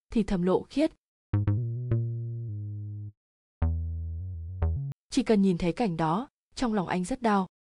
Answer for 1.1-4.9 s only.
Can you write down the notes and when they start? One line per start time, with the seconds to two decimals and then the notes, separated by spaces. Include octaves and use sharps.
1.33 G#2
1.47 G#2
1.57 B2
1.62 A#2
1.76 B2
1.91 A#2
2.48 G#2
3.62 E2
4.20 F#2
4.34 E2
4.49 F#2
4.62 E2
4.76 C#3